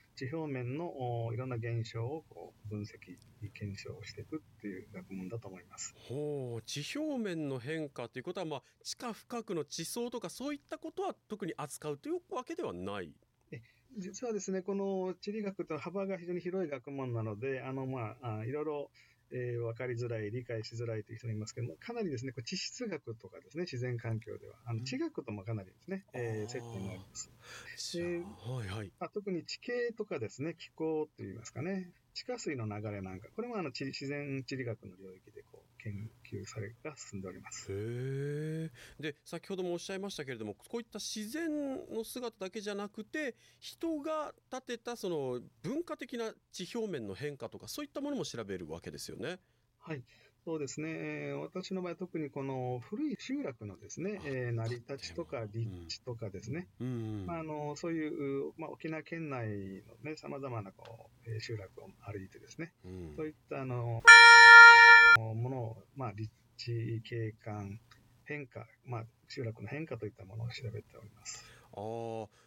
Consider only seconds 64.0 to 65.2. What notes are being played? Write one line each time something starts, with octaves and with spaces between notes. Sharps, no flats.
A#4 F6 A6 D7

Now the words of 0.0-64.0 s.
地表面のいろんな現象をこう分析、検証していくっていう学問だと思います。ほう地表面の変化ということは、まあ、地下深くの地層とかそういったことは特に扱うというわけではない実はですね、この地理学と幅が非常に広い学問なので、あの、まあ、いろいろ、えー、分かりづらい、理解しづらいという人もいますけども、かなりですね、こ地質学とかですね、自然環境では、あの地学ともかなりですね、うん、えー、接点があります。はいはい。あ、特に地形とかですね、気候といいますかね、地下水の流れなんか、これもあの自然地理学の領域でこう研究されが進んでおります。へで先ほどもおっしゃいましたけれどもこういった自然の姿だけじゃなくて人が建てたその文化的な地表面の変化とかそういったものも調べるわけですよね。はい。そうですね。えー私の場合特にこの古い集落のですね、えー成り立ちとか立地とかですね、うんまあ、あのそういう、まあ、沖縄県内のね、様々なこう、えー集落を歩いてですね、うんそういったあの